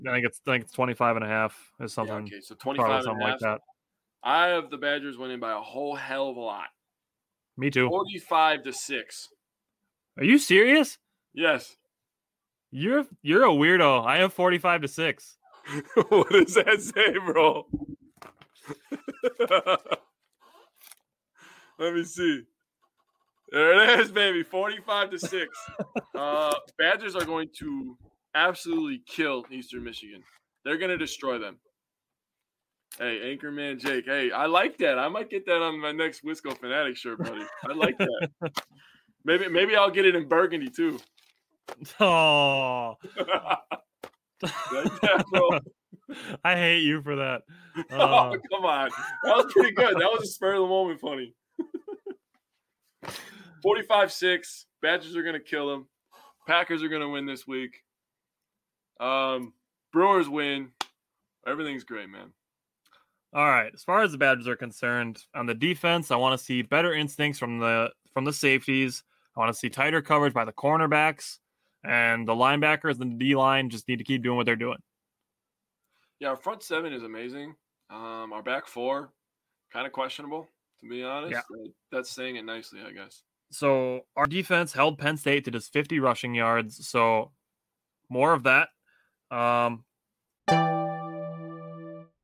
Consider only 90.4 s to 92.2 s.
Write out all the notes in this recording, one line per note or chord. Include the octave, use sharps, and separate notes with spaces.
E3 D5 G5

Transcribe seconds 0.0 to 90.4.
I think it's I think it's 25 and a half is Yeah, something, okay, so probably 25 and something a like half. that. I have the Badgers winning by a whole hell of a lot. Me too. 45 to 6. Are you serious? Yes. You're you're a weirdo. I have 45 to 6. what does that say, bro? Let me see. There it is, baby. 45 to 6. Uh, Badgers are going to absolutely kill Eastern Michigan. They're going to destroy them. Hey, Anchorman Jake. Hey, I like that. I might get that on my next Wisco Fanatic shirt, buddy. I like that. maybe maybe I'll get it in burgundy too. Oh, bro. I hate you for that. Oh, Uh, come on. That was pretty good. That was a spur of the moment funny. 45 6. Badgers are going to kill them. Packers are going to win this week. Um, Brewers win. Everything's great, man. all right. As far as the Badgers are concerned, on the defense, I want to see better instincts from the from the safeties. I want to see tighter coverage by the cornerbacks and the linebackers and the D line just need to keep doing what they're doing. Yeah, our front seven is amazing. Um, our back four, kind of questionable, to be honest. Yeah. That's saying it nicely, I guess. So our defense held Penn State to just 50 rushing yards. So more of that. Um,